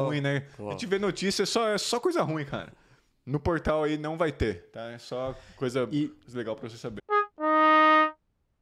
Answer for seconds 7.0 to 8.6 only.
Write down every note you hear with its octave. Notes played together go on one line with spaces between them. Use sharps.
G#4
D#4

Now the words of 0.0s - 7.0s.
ruim, né? A gente vê notícia, é só, é só coisa ruim, cara. No portal aí não vai ter, tá? É só coisa E- legal para você saber.